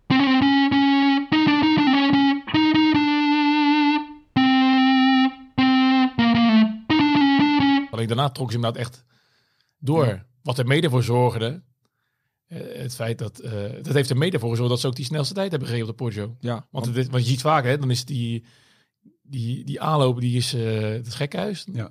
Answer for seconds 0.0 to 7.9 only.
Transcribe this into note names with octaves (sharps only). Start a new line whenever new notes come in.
C4
C#4
C4
C#4
C#4
D#4
D4
D#4
D4
C4
C#4
C#4
D#4
D#4
D4
C4
C4
A#3
A#3
A3
D#4
D4
D4
C#4
D4
C#4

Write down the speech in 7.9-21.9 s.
Alleen daarna trok ze hem inderdaad echt door. Wat er mede voor zorgde, eh, het feit dat, eh, dat heeft er mede voor gezorgd dat ze ook die snelste tijd hebben gereden op de Poggio. Ja, Want, het, is- want je ziet vaak, hè, dan is die, die, die aanloop, die is eh, het gekhuis Ja.